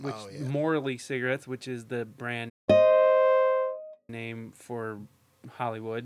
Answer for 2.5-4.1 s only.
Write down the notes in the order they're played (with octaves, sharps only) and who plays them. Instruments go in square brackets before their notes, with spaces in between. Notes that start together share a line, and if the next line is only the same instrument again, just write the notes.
[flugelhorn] C5 [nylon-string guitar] D#5